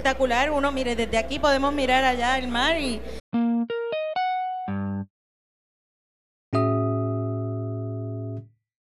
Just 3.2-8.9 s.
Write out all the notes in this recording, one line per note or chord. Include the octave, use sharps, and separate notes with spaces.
A#3
A#4
D#5
F#5
G2
A2 C#4 F#4 G#4 E5 D#6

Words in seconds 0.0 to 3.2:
espectacular, uno mire, desde aquí podemos mirar allá el mar y